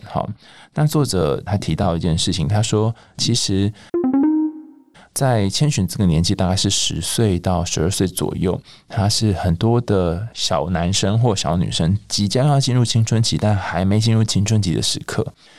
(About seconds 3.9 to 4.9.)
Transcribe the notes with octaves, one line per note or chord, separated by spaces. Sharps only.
F4
C4
C#4
D#4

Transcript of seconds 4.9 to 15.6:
在千寻这个年纪，大概是十岁到十二岁左右，他是很多的小男生或小女生即将要进入青春期，但还没进入青春期的时刻，